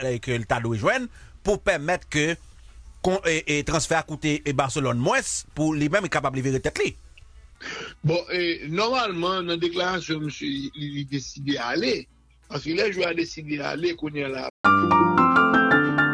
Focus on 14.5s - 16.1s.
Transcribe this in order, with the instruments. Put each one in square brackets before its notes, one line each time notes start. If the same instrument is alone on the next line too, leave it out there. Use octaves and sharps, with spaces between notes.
[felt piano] G2 D6 F6
F3
A#5 D6
F3
C4 C6 E6
A3 D6 F6
C4 E6 G6
D3 F6 A6
D3
F6 A6